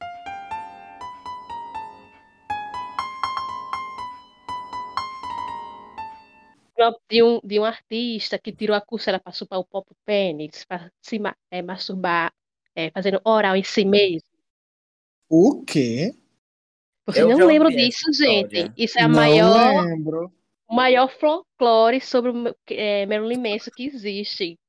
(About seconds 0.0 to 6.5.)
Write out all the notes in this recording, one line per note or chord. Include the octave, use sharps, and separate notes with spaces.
F5
G5
A5
B5
B5
A#5
A5
G#5
B5
C6
C6
C6
B5
C6
B5
B5
B5
C6
B5
A#5
B5
A#5
A5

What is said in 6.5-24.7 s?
de um, de um artista que tirou a costela para chupar o próprio pênis, para se é, masturbar, é, fazendo oral em si mesmo. O quê? Vocês Eu não lembram essa disso, história. gente? Isso é a não maior, lembro. o maior folclore sobre o é, Marilyn Manson que existe.